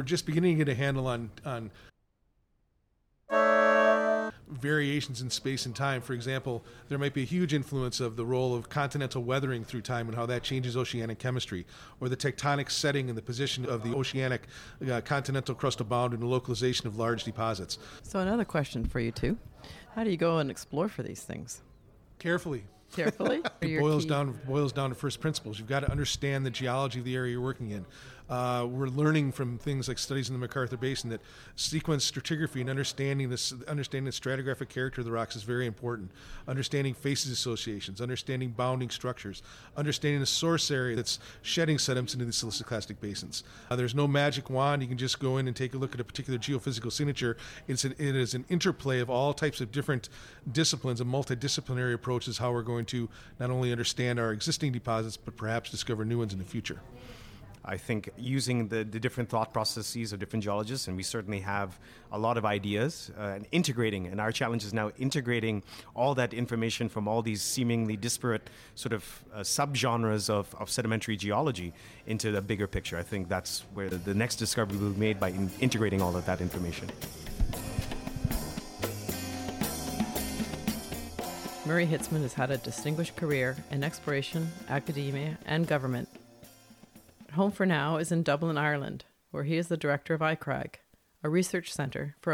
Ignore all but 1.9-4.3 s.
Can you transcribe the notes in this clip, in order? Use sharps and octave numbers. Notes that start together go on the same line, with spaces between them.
A3 D#4 C#5 D5 E5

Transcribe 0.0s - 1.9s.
just beginning to get a handle on, on